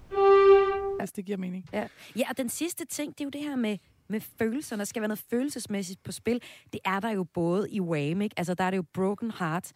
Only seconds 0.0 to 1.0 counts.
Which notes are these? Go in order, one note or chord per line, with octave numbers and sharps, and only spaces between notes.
G4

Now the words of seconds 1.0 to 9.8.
hvis det giver mening. Ja. ja, og den sidste ting, det er jo det her med, med følelserne. Der skal være noget følelsesmæssigt på spil. Det er der jo både i Wham, ikke? Altså, der er det jo Broken Heart.